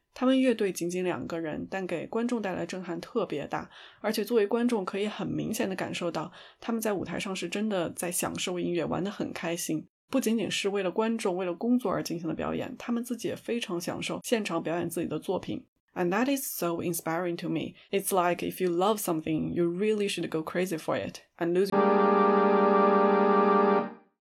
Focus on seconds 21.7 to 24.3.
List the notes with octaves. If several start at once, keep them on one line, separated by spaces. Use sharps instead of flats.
G3 G#3 A#3 D4